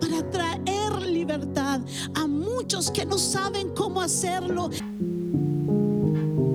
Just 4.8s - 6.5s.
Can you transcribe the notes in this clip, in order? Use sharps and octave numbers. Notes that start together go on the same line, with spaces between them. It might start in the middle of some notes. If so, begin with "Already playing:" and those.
Already playing: G#3
F3
D3
G#3
D#3
C3